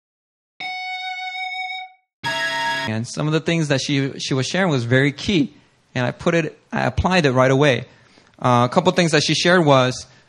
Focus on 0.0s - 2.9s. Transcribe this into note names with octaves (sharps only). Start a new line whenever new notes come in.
F#5
C#3 E5 A#5 G#6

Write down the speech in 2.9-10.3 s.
And some of the things that she, she was sharing was very key. And I put it, I applied it right away. Uh, a couple things that she shared was,